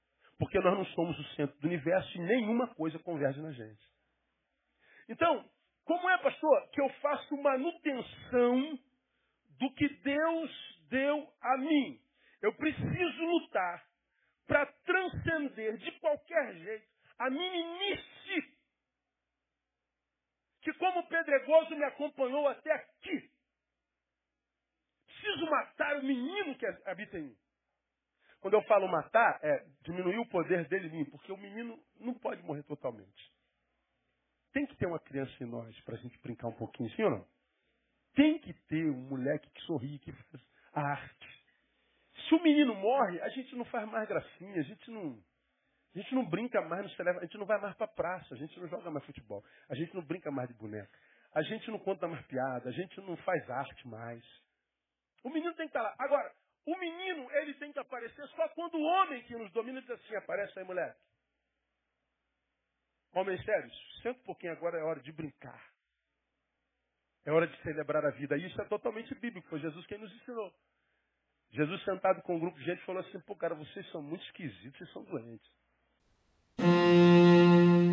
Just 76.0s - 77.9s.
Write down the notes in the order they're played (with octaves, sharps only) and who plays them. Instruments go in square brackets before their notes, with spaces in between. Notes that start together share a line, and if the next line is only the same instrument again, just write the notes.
[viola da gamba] F3